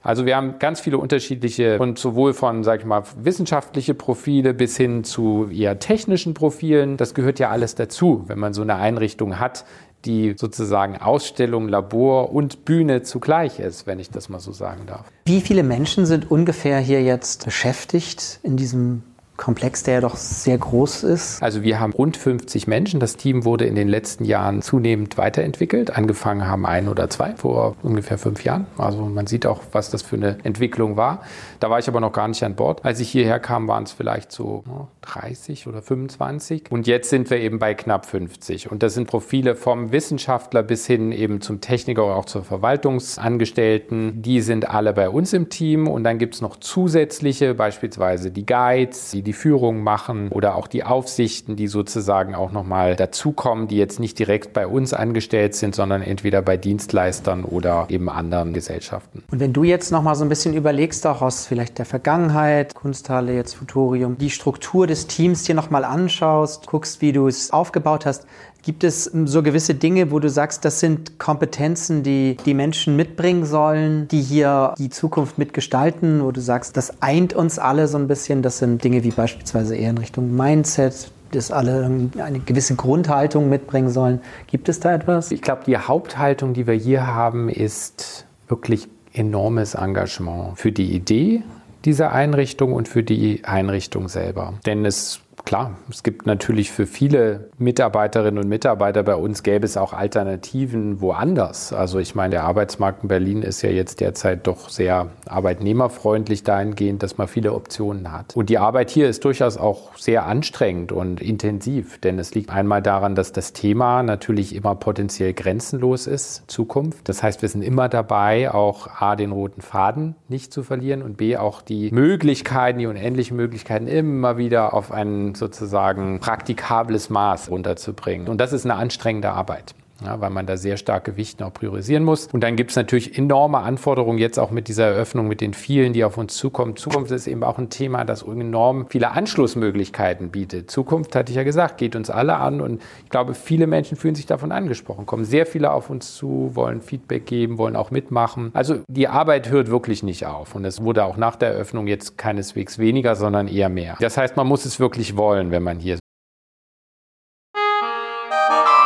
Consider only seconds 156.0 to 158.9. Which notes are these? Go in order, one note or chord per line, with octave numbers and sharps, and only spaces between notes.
G#4
A#3
D#5 G5
A#3 D#4 D5 G#5
B5 C6 D6 E6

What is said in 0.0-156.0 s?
Also wir haben ganz viele unterschiedliche und sowohl von, sag ich mal, wissenschaftliche Profile bis hin zu eher technischen Profilen. Das gehört ja alles dazu, wenn man so eine Einrichtung hat, die sozusagen Ausstellung, Labor und Bühne zugleich ist, wenn ich das mal so sagen darf. Wie viele Menschen sind ungefähr hier jetzt beschäftigt in diesem Komplex, der ja doch sehr groß ist. Also wir haben rund 50 Menschen. Das Team wurde in den letzten Jahren zunehmend weiterentwickelt. Angefangen haben ein oder zwei vor ungefähr fünf Jahren. Also man sieht auch, was das für eine Entwicklung war. Da war ich aber noch gar nicht an Bord. Als ich hierher kam, waren es vielleicht so 30 oder 25. Und jetzt sind wir eben bei knapp 50. Und das sind Profile vom Wissenschaftler bis hin eben zum Techniker oder auch zur Verwaltungsangestellten. Die sind alle bei uns im Team. Und dann gibt es noch zusätzliche, beispielsweise die Guides, die die die Führung machen oder auch die Aufsichten, die sozusagen auch nochmal dazukommen, die jetzt nicht direkt bei uns angestellt sind, sondern entweder bei Dienstleistern oder eben anderen Gesellschaften. Und wenn du jetzt nochmal so ein bisschen überlegst, auch aus vielleicht der Vergangenheit, Kunsthalle, jetzt Futurium, die Struktur des Teams dir nochmal anschaust, guckst, wie du es aufgebaut hast, Gibt es so gewisse Dinge, wo du sagst, das sind Kompetenzen, die die Menschen mitbringen sollen, die hier die Zukunft mitgestalten, wo du sagst, das eint uns alle so ein bisschen? Das sind Dinge wie beispielsweise eher in Richtung Mindset, dass alle eine gewisse Grundhaltung mitbringen sollen. Gibt es da etwas? Ich glaube, die Haupthaltung, die wir hier haben, ist wirklich enormes Engagement für die Idee dieser Einrichtung und für die Einrichtung selber. Denn es Klar, es gibt natürlich für viele Mitarbeiterinnen und Mitarbeiter bei uns gäbe es auch Alternativen woanders. Also ich meine, der Arbeitsmarkt in Berlin ist ja jetzt derzeit doch sehr arbeitnehmerfreundlich dahingehend, dass man viele Optionen hat. Und die Arbeit hier ist durchaus auch sehr anstrengend und intensiv, denn es liegt einmal daran, dass das Thema natürlich immer potenziell grenzenlos ist, Zukunft. Das heißt, wir sind immer dabei, auch A, den roten Faden nicht zu verlieren und B, auch die Möglichkeiten, die unendlichen Möglichkeiten immer wieder auf einen sozusagen praktikables Maß runterzubringen. Und das ist eine anstrengende Arbeit ja, weil man da sehr stark Gewichten auch priorisieren muss. Und dann gibt es natürlich enorme Anforderungen jetzt auch mit dieser Eröffnung, mit den vielen, die auf uns zukommen. Zukunft ist eben auch ein Thema, das enorm viele Anschlussmöglichkeiten bietet. Zukunft, hatte ich ja gesagt, geht uns alle an und ich glaube, viele Menschen fühlen sich davon angesprochen, kommen sehr viele auf uns zu, wollen Feedback geben, wollen auch mitmachen. Also die Arbeit hört wirklich nicht auf und es wurde auch nach der Eröffnung jetzt keineswegs weniger, sondern eher mehr. Das heißt, man muss es wirklich wollen, wenn man hier ist.